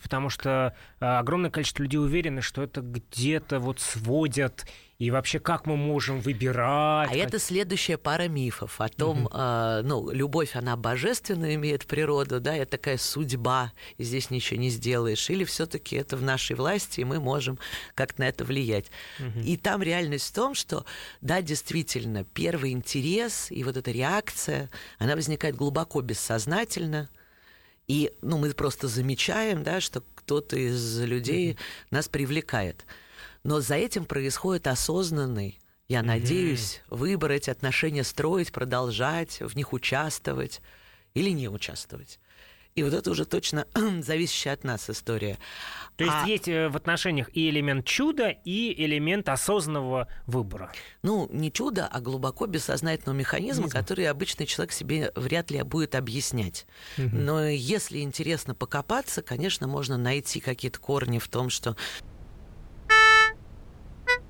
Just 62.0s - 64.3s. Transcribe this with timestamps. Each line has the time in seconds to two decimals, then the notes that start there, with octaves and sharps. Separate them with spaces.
62.90 A4
64.08 B4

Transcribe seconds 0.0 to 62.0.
Потому что э, огромное количество людей уверены, что это где-то вот сводят и вообще, как мы можем выбирать? А это следующая пара мифов о том, угу. э, ну, любовь, она божественную имеет природу, да, это такая судьба, и здесь ничего не сделаешь. Или все-таки это в нашей власти, и мы можем как-то на это влиять. Угу. И там реальность в том, что, да, действительно, первый интерес и вот эта реакция, она возникает глубоко бессознательно, и ну, мы просто замечаем, да, что кто-то из людей mm нас привлекает. Но за этим происходит осознанный, я надеюсь, выбор эти отношения строить, продолжать, в них участвовать или не участвовать. И вот это уже точно зависящая от нас история. То есть а... есть э, в отношениях и элемент чуда, и элемент осознанного выбора. Ну, не чудо, а глубоко бессознательного механизма, Механизм. который обычный человек себе вряд ли будет объяснять. Угу. Но если интересно покопаться, конечно, можно найти какие-то корни в том, что,